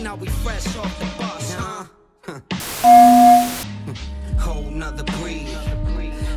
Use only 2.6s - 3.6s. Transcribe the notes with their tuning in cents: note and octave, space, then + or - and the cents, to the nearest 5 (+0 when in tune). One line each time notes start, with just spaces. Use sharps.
B3 +10 F5 +35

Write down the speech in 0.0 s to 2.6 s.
Now we fresh off the bus, huh?